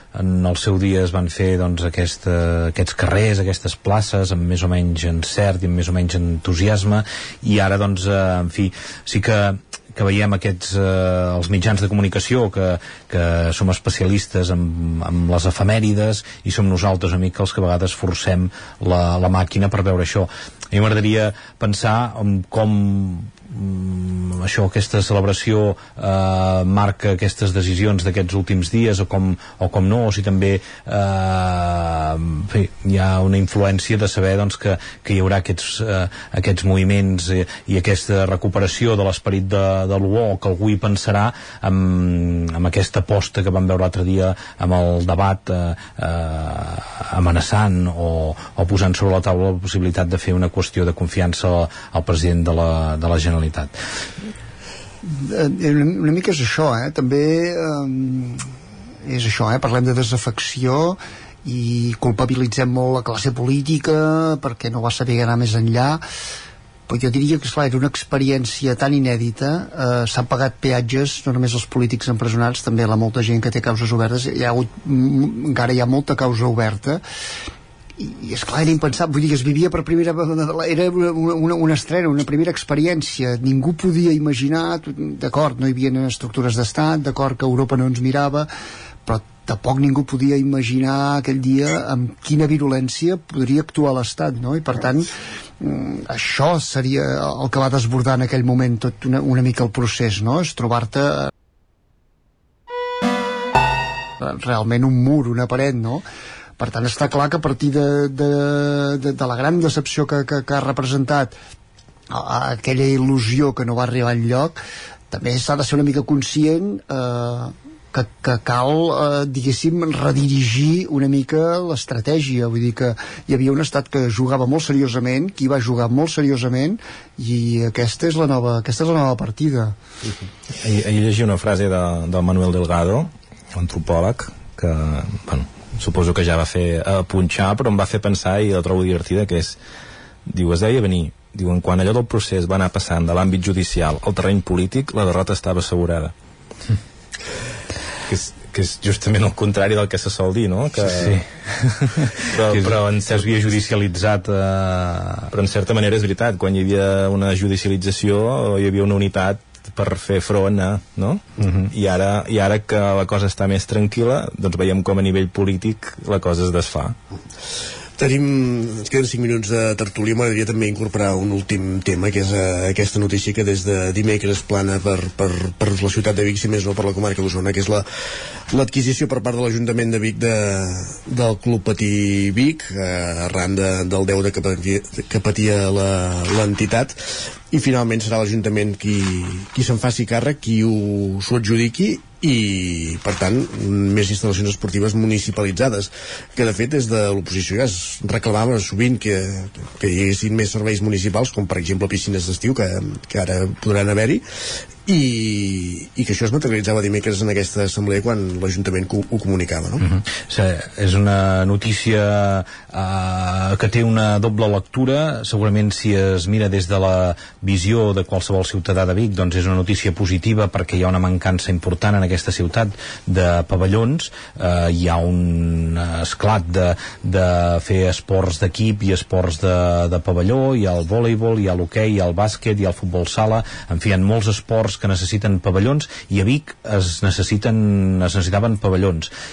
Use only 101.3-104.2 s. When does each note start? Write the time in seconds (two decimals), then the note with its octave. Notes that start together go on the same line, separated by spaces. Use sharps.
102.70 B4
103.02 G3 A#3 B3
103.55 G#1 C3 A5 A#5 F#6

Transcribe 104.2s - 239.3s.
realment un mur, una paret, no? Per tant està clar que a partir de, de, de, de la gran decepció que, que, que ha representat aquella il·lusió que no va arribar lloc també s'ha de ser una mica conscient eh, que, que cal, eh, diguéssim, redirigir una mica l'estratègia. Vull dir que hi havia un estat que jugava molt seriosament, qui va jugar molt seriosament, i aquesta és la nova, aquesta és la nova partida. Ahir, ahir llegia una frase de, del Manuel Delgado, antropòleg, que, bueno, suposo que ja va fer a eh, punxar però em va fer pensar i la trobo divertida que és, diu, es deia venir diuen, quan allò del procés va anar passant de l'àmbit judicial al terreny polític la derrota estava assegurada mm. que, és, que és justament el contrari del que se sol dir no? que, sí, sí. però, però en cert... havia judicialitzat eh... però en certa manera és veritat quan hi havia una judicialització hi havia una unitat per fer front a, no? Uh mhm. -huh. I, ara, I ara que la cosa està més tranquil·la, doncs veiem com a nivell polític la cosa es desfà. Tenim, ens queden 5 minuts de tertúlia, m'agradaria també incorporar un últim tema, que és uh, aquesta notícia que des de dimecres plana per, per, per la ciutat de Vic, si més no per la comarca d'Osona, que és l'adquisició la, per part de l'Ajuntament de Vic de, del Club Patí Vic, uh, arran de, del deute que patia, que patia l'entitat. I finalment serà l'Ajuntament qui, qui se'n faci càrrec, qui s'ho adjudiqui i per tant més instal·lacions esportives municipalitzades que de fet des de l'oposició ja es reclamava sovint que, que hi haguessin més serveis municipals com per exemple piscines d'estiu que, que ara podran haver-hi i, i que això es materialitzava dimecres en aquesta assemblea quan l'Ajuntament ho, comunicava no? Uh -huh. és una notícia uh, que té una doble lectura segurament si es mira des de la visió de qualsevol ciutadà de Vic doncs és una notícia positiva perquè hi ha una mancança important en aquesta ciutat de pavellons uh, hi ha un esclat de, de fer esports d'equip i esports de, de pavelló hi ha el voleibol, hi ha l'hoquei, hi ha el bàsquet hi ha el futbol sala, en fi, hi ha molts esports ports que necessiten pavellons i a Vic es necessiten es necessitaven pavellons